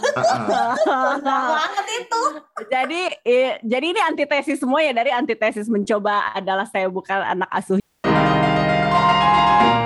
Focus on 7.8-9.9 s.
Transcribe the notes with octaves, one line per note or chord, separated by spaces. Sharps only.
C2 C3 D#3 G#3 D#5
F5
D#5
F5
D#5
F5
F5
C6
F5 A#5
F5 A#5
G#5 C6
F5 A#5
G#5 C6
A#2 A#3 F5 A#5